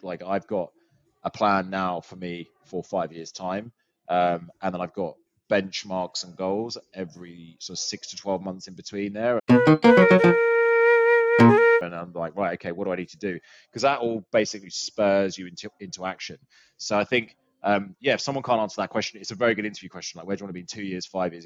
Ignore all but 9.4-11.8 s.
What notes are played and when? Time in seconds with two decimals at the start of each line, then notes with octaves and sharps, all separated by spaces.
9.49 B2 B4
9.67 D#3
9.84 A#3 B4
9.97 F#3
10.02 A#4
10.11 F#3
10.18 A#4
10.24 F3
11.40 A#2
11.48 G#4
11.58 A#4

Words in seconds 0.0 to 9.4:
Like I've got a plan now for me for five years time. Um, and then I've got benchmarks and goals every sort of six to 12 months in between there.